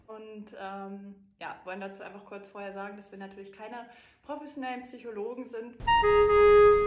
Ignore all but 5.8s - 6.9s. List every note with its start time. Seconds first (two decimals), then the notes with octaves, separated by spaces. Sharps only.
5.87 A#5
6.03 G#4
6.28 G#4